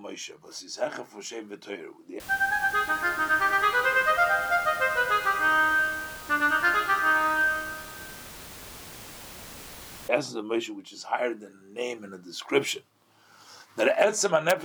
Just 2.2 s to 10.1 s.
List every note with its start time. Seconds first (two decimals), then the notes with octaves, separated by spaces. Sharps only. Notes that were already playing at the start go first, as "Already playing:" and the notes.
2.29 G5
2.40 G5
2.52 G#5
2.62 G5
2.74 G#4
2.88 D#4
3.03 F4
3.18 D#4
3.29 D#4
3.41 G4
3.52 G4
3.62 G#4
3.74 B4
3.85 C5
3.95 C5
4.07 D#5
4.18 F5
4.29 G5
4.51 F5
4.66 D#5
4.81 C5
4.96 B4
5.11 G#4
5.26 G4
5.41 D#4
6.30 D4
6.41 D4
6.51 D#4
6.63 F4
6.74 G#4
6.89 G4
7.04 D#4